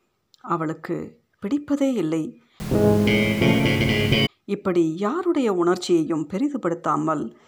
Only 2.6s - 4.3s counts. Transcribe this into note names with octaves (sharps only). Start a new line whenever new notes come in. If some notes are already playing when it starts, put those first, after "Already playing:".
Already playing: C3 E3 G#3
G#2 C3 E3 G#3
A2
A#2 C#3 F3 A3 C#4
G#2
A2
G#2
A2 C#3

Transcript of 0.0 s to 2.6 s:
அவளுக்கு பிடிப்பதே இல்லை.